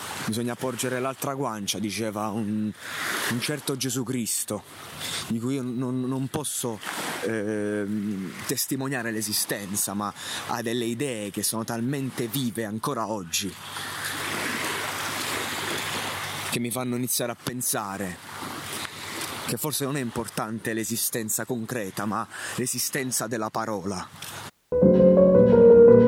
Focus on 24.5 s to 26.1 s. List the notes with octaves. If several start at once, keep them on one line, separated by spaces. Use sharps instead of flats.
B4
C#3 F#3 A3 C5
C5
C#5
A#2 G3 B4
A#4
A#4
A#2 G3 B4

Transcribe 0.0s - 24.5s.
bisogna porgere l'altra guancia, diceva un, un certo Gesù Cristo, di cui io non, non posso eh, testimoniare l'esistenza, ma ha delle idee che sono talmente vive ancora oggi che mi fanno iniziare a pensare che forse non è importante l'esistenza concreta, ma l'esistenza della parola,